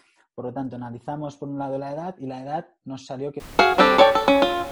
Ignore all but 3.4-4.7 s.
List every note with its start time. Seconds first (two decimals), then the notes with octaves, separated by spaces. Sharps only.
3.59 F#4 G#4 F5
3.78 G3 C4 D4 G4 A4
3.98 A4 C#5 D5 G5
4.15 A4
4.28 C#4
4.42 F4